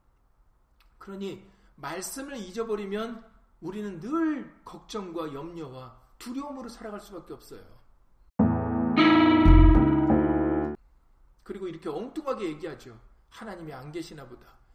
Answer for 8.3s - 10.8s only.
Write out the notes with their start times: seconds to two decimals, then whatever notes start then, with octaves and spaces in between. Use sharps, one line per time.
8.39 E2 A2
8.98 D#4 E4
9.45 F1 C#2
9.75 C#2 A#3
10.09 D2